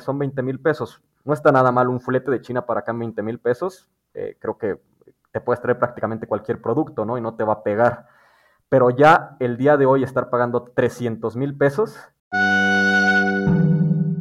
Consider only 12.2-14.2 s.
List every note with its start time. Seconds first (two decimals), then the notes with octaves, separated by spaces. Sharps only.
12.34 G2 F#5
13.47 D#3 F3 F#3